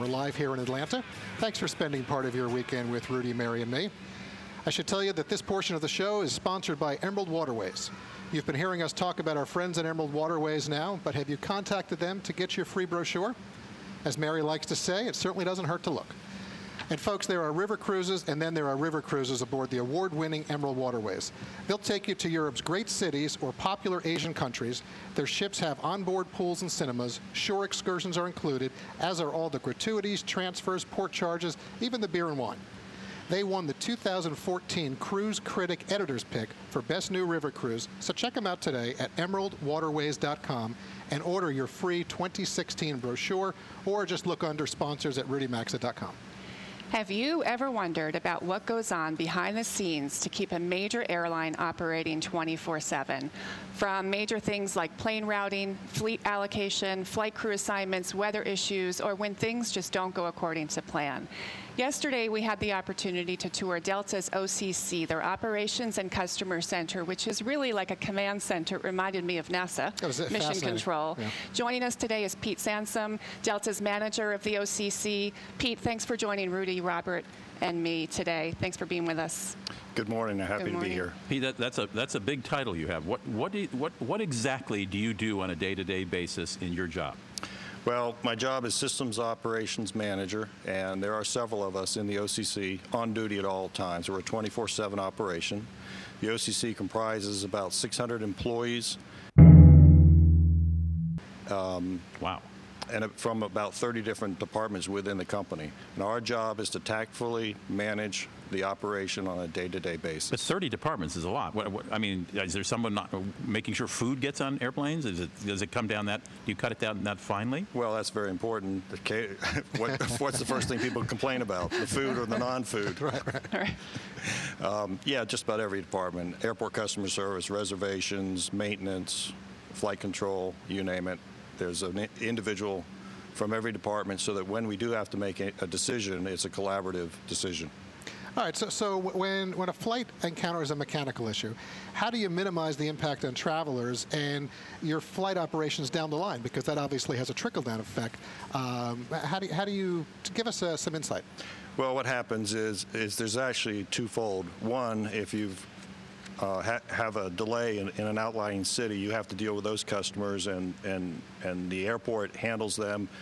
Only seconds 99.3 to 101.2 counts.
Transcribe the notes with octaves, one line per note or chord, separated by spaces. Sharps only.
E2 D3 E3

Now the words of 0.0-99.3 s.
We're live here in Atlanta. Thanks for spending part of your weekend with Rudy, Mary, and me. I should tell you that this portion of the show is sponsored by Emerald Waterways. You've been hearing us talk about our friends at Emerald Waterways now, but have you contacted them to get your free brochure? As Mary likes to say, it certainly doesn't hurt to look. And folks, there are river cruises, and then there are river cruises aboard the award winning Emerald Waterways. They'll take you to Europe's great cities or popular Asian countries. Their ships have onboard pools and cinemas. Shore excursions are included, as are all the gratuities, transfers, port charges, even the beer and wine. They won the 2014 Cruise Critic Editor's Pick for Best New River Cruise, so check them out today at emeraldwaterways.com and order your free 2016 brochure or just look under sponsors at rudymaxa.com. Have you ever wondered about what goes on behind the scenes to keep a major airline operating 24 7? From major things like plane routing, fleet allocation, flight crew assignments, weather issues, or when things just don't go according to plan. Yesterday, we had the opportunity to tour Delta's OCC, their Operations and Customer Center, which is really like a command center. It reminded me of NASA, That was it, Mission. Control. Yeah. Joining us today is Pete Sansom, Delta's manager of the OCC. Pete, thanks for joining Rudy, Robert, and me today. Thanks for being with us. Good morning. I'm happy Good to be morning. here. Pete, that, that's a that's a big title you have. What what do you, what what exactly do you do on a day-to-day basis in your job? Well, my job is Systems Operations Manager, and there are several of us in the OCC on duty at all times. We're a 24 7 operation. The OCC comprises about 600 employees